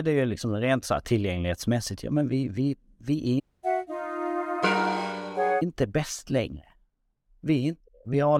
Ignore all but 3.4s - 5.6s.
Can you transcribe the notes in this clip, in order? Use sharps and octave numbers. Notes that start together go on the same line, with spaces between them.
F#4 E5 F#5
D#4 F4 F5
G2 F#3 A#4
G#4 C#5 F#5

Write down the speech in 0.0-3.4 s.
det ju liksom rent så här tillgänglighetsmässigt, ja men vi, vi, vi är